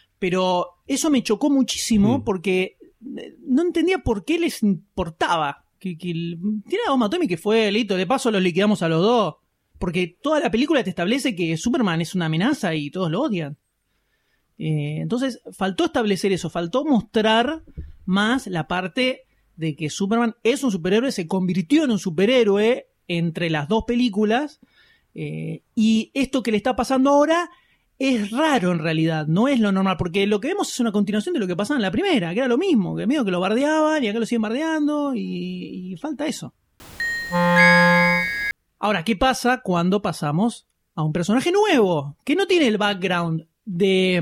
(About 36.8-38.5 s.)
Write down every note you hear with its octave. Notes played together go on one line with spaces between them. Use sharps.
A#6
F3
G#6 C7 C#7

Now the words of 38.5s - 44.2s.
Ahora, ¿qué pasa cuando pasamos a un personaje nuevo, que no tiene el background de